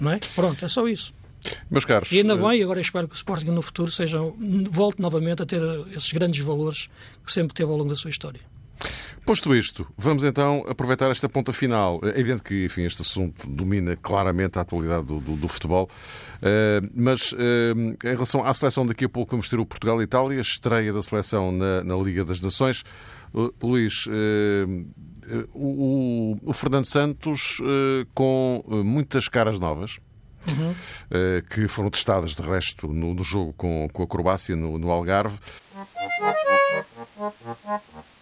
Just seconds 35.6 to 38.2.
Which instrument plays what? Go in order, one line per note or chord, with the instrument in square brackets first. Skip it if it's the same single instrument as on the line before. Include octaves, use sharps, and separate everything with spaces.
[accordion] G3
G2 F5
F5
D#3 G3 G#4
F5
D#5
G2 C#5
D#3 G3
A#2
G#3
A#2
G#3
D#2